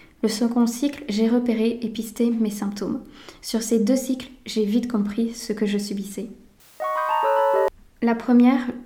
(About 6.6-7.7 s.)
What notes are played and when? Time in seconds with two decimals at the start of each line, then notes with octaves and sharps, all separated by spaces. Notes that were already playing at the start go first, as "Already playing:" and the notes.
6.80 D#5 F#5 C#6
6.96 B5 C6 D#6 G6
7.09 A5 A#5
7.23 A4 C#5 E6 F#6
7.36 C#5 A5 B5
7.54 G4 A4 D#5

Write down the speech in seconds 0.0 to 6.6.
Le second cycle, j'ai repéré et pisté mes symptômes. Sur ces deux cycles, j'ai vite compris ce que je subissais.